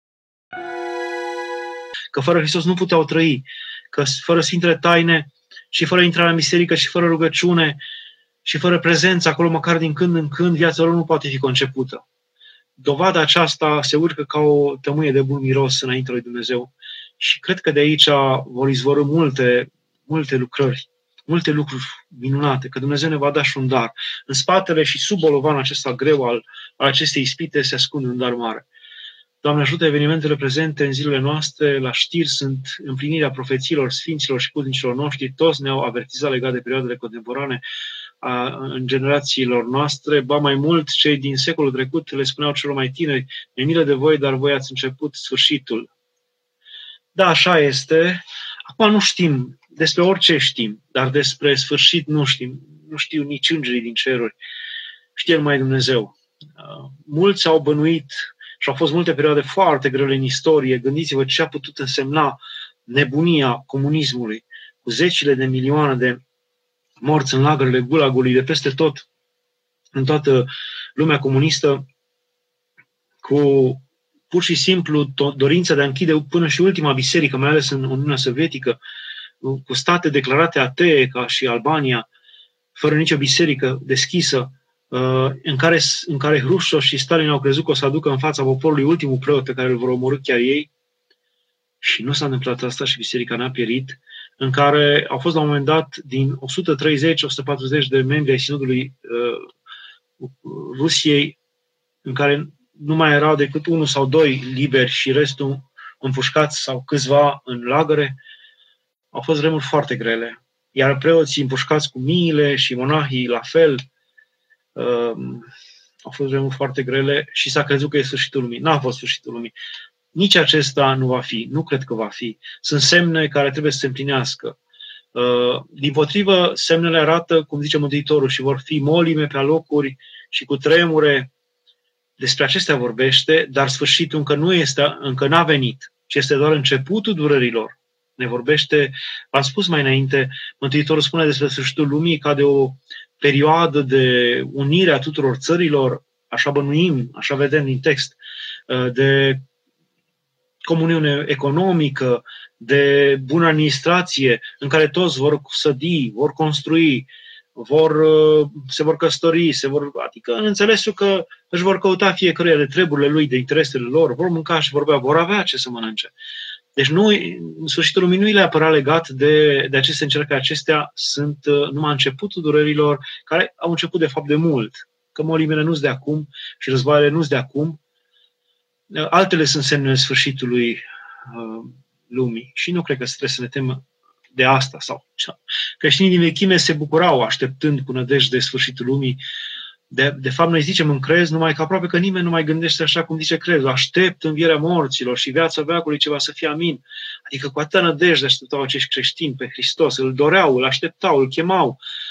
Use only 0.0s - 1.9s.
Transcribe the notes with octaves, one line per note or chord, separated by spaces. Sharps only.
F4 B4 F#5 G#5 B6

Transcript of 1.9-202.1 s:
că fără Hristos nu puteau trăi, că fără Sfintele Taine și fără intrarea în biserică și fără rugăciune și fără prezență acolo, măcar din când în când, viața lor nu poate fi concepută. Dovada aceasta se urcă ca o tămâie de bun miros înainte lui Dumnezeu. Și cred că de aici vor izvorâ multe, multe lucrări, multe lucruri minunate, că Dumnezeu ne va da și un dar. În spatele și sub bolovan acesta greu al, al acestei ispite se ascunde un dar mare. Doamne ajută evenimentele prezente în zilele noastre, la știri sunt împlinirea profețiilor sfinților și putnicilor noștri, toți ne-au avertizat legat de perioadele contemporane a, în generațiilor noastre, ba mai mult, cei din secolul trecut le spuneau celor mai tineri, e milă de voi, dar voi ați început sfârșitul. Da, așa este. Acum nu știm, despre orice știm, dar despre sfârșit nu știm. Nu știu nici îngerii din ceruri. Știe mai Dumnezeu. Mulți au bănuit și au fost multe perioade foarte grele în istorie. Gândiți-vă ce a putut însemna nebunia comunismului, cu zecile de milioane de morți în lagările gulagului de peste tot, în toată lumea comunistă, cu pur și simplu dorința de a închide până și ultima biserică, mai ales în Uniunea Sovietică, cu state declarate atee ca și Albania, fără nicio biserică deschisă, uh, în care, în care Hrușov și Stalin au crezut că o să aducă în fața poporului ultimul preot pe care îl vor omorâ chiar ei. Și nu s-a întâmplat asta și biserica n-a pierit în care au fost la un moment dat din 130-140 de membri ai Sinodului uh, Rusiei, în care nu mai erau decât unul sau doi liberi și restul împușcați sau câțiva în lagăre, au fost vremuri foarte grele. Iar preoții împușcați cu miile și monahii la fel, uh, au fost vremuri foarte grele și s-a crezut că e sfârșitul lumii. N-a fost sfârșitul lumii. Nici acesta nu va fi, nu cred că va fi. Sunt semne care trebuie să se împlinească. Uh, din potrivă, semnele arată, cum zice Mântuitorul, și vor fi molime pe locuri și cu tremure. Despre acestea vorbește, dar sfârșitul încă nu este, încă n-a venit, ci este doar începutul durerilor. Ne vorbește, v-am spus mai înainte, Mântuitorul spune despre sfârșitul lumii ca de o perioadă de unire a tuturor țărilor, așa bănuim, așa vedem din text, uh, de comuniune economică, de bună administrație, în care toți vor sădi, vor construi, vor, uh, se vor căsători, se vor, adică în înțelesul că își vor căuta fiecare de treburile lui, de interesele lor, vor mânca și vor bea, vor avea ce să mănânce. Deci nu, în sfârșitul lumii nu le apăra legat de, de aceste încercări. Acestea sunt uh, numai începutul durerilor, care au început de fapt de mult. Că molimele nu sunt de acum și războaiele nu sunt de acum. Uh, altele sunt semnele sfârșitului uh, lumii și nu cred că trebuie să ne temă de asta. Sau, creștinii din vechime se bucurau așteptând cu nădejde de sfârșitul lumii. De, de fapt, noi zicem în crez, numai că aproape că nimeni nu mai gândește așa cum zice crezul. Aștept învierea morților și viața veacului ceva să fie amin. Adică cu atâta nădejde așteptau acești creștini pe Hristos. Îl doreau, îl așteptau, îl chemau.